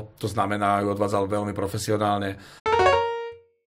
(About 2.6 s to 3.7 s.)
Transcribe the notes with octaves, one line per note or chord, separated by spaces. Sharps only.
A4
A#4
F#4
C#5
A#4